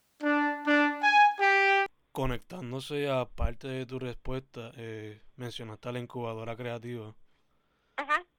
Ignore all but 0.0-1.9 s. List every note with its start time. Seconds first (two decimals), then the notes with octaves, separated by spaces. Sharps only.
0.21 D4
0.66 D4
1.01 G#5
1.39 G4